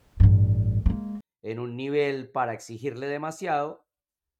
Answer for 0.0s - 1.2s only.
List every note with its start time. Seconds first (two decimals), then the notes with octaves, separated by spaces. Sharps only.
0.20 A1 G2
0.86 G#3 A#3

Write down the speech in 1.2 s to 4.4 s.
en un nivel para exigirle demasiado.